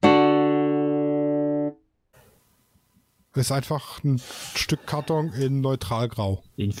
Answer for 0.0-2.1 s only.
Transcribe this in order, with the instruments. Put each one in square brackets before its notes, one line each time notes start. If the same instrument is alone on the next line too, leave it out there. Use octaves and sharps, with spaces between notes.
[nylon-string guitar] D3 D4 F#4